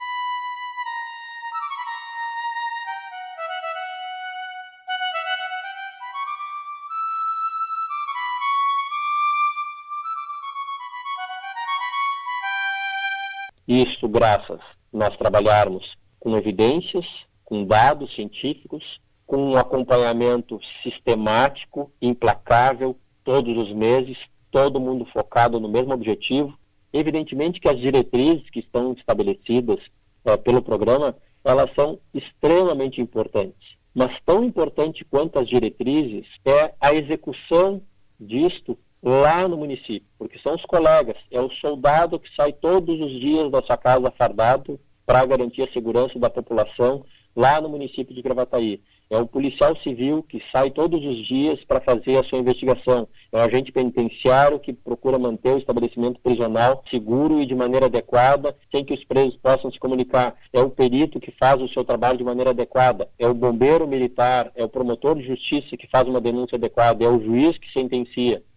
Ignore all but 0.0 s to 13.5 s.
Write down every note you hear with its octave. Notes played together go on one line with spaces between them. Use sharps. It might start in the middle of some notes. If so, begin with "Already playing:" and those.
Already playing: B5
B5
A#5
E6
D6
C#6
B5
A#5
G5
F#5
E5
F#5
E5
F#5
F#5
F#5
E5
F#5
F#5
F#5
G5
G5
B5
C#6
D6
D6
E6
D6
C#6
B5
C#6
C#6
D6
D6
E6
D6
D6
C#6
C#6
C#6
B5
B5
C#6
F#5
F#5
G5
A#5
C#6
B5
C#6
B5
G5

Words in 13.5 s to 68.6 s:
Isso graças nós trabalharmos com evidências, com dados científicos, com um acompanhamento sistemático, implacável, todos os meses, todo mundo focado no mesmo objetivo, Evidentemente que as diretrizes que estão estabelecidas é, pelo programa, elas são extremamente importantes. Mas tão importante quanto as diretrizes é a execução disto lá no município, porque são os colegas, é o soldado que sai todos os dias da sua casa fardado para garantir a segurança da população lá no município de Gravataí. É o policial civil que sai todos os dias para fazer a sua investigação. É o agente penitenciário que procura manter o estabelecimento prisional seguro e de maneira adequada, sem que os presos possam se comunicar. É o perito que faz o seu trabalho de maneira adequada. É o bombeiro militar, é o promotor de justiça que faz uma denúncia adequada, é o juiz que sentencia.